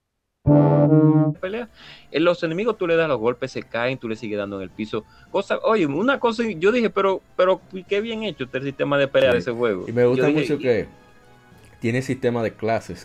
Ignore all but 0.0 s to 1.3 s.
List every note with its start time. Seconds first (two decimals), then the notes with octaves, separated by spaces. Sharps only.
0.47 E2 G#2 D3 D4
0.88 D#3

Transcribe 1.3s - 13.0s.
pelea, en los enemigos tú le das los golpes, se caen, tú le sigues dando en el piso. Cosa, oye, una cosa, yo dije, pero, pero qué bien hecho este sistema de pelea de ese juego. Y me gusta mucho que tiene sistema de clases